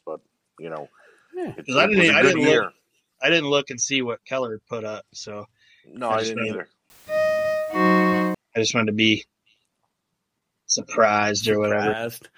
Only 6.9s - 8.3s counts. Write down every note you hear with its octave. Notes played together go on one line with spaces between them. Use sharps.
D#5
F#3 D#4 F#4 C5